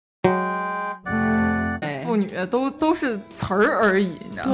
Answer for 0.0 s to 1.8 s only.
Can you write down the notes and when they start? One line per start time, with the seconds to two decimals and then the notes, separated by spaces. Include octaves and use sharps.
0.24 F#3 G#3 G5
1.06 F2 C3 A3 D5 F#5